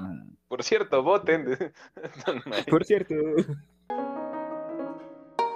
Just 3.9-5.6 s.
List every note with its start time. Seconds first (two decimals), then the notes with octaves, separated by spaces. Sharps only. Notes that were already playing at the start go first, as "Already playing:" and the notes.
Already playing: B3 G#4
3.98 C#4
4.16 D#4
4.33 D#4
4.51 D#4
4.69 E4
4.79 C#4
4.86 D#4
5.39 A#4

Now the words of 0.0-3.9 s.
Ah, Por cierto, voten. Por cierto,